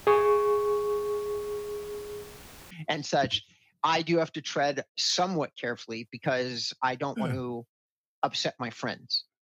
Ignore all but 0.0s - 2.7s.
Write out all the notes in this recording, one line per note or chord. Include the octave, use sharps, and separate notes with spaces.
G#4 C#6